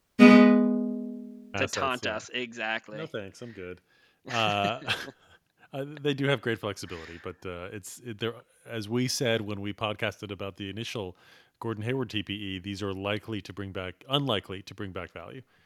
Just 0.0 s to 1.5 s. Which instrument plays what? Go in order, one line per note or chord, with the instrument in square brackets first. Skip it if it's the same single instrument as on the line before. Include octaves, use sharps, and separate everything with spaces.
[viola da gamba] G#3 B3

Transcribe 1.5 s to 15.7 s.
assets, taunt yeah. us. Exactly. No thanks. I'm good. Uh, uh, they do have great flexibility, but uh, it's it, they're as we said when we podcasted about the initial Gordon Hayward TPE. These are likely to bring back, unlikely to bring back value.